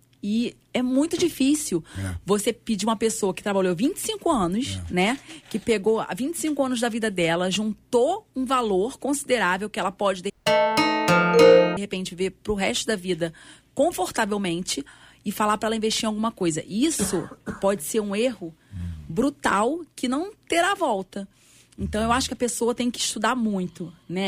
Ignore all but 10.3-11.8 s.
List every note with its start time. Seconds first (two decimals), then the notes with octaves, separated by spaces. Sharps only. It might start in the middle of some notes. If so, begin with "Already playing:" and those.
10.46 A3 D#5
10.77 D#4
11.08 F3
11.34 A#4
11.39 D#4 C5